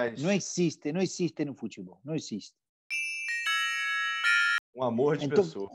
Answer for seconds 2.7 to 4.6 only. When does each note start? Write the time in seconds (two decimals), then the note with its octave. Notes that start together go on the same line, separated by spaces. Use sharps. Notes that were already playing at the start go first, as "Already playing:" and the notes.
2.91 D7 E7 F7
3.28 A#6 D7
3.46 E6 G#6 C#7 F#7
4.24 F6 A6 A#6 D7 D#7